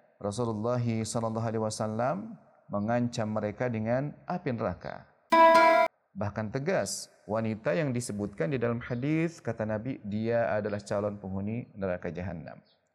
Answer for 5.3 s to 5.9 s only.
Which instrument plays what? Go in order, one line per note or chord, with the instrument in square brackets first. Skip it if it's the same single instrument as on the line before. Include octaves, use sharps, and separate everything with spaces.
[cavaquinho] E4
E4 F5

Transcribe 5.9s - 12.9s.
Bahkan tegas, wanita yang disebutkan di dalam hadis kata Nabi dia adalah calon penghuni neraka jahanam.